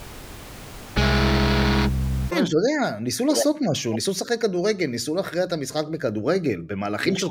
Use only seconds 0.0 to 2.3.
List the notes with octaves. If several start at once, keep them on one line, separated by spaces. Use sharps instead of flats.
C2 G#3 E4